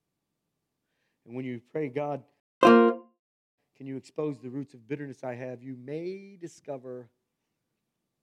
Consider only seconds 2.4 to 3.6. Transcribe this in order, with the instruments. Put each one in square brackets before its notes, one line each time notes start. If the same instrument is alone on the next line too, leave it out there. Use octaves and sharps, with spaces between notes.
[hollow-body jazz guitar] A#3 F4 C5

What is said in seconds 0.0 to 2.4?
And when you pray, God,